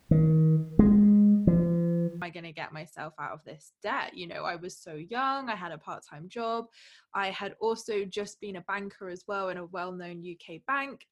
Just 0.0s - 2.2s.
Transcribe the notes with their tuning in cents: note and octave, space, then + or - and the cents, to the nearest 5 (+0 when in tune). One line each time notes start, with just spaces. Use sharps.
D#3 +30
G#3 -10
F3 -40